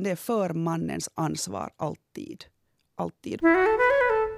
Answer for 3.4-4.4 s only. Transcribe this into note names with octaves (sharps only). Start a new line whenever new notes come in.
E4
F#4
A4
B4
C#5
B4
A4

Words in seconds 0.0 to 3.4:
Det är förmannens ansvar alltid. Alltid.